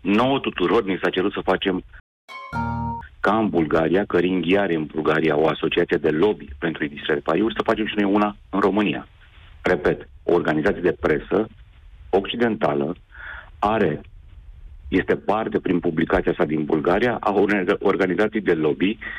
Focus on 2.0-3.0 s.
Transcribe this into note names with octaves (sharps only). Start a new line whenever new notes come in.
C#5 C6 C#6
D#2 A#2 A#5 D6 F6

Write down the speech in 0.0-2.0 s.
Nouă tuturor ni s-a cerut să facem